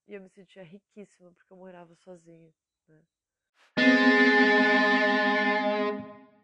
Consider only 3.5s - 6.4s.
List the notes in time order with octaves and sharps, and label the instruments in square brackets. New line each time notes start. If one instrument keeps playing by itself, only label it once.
[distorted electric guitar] G#3 [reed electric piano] B3 C4 [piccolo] A6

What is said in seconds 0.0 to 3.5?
E eu me sentia riquíssima porque eu morava sozinha?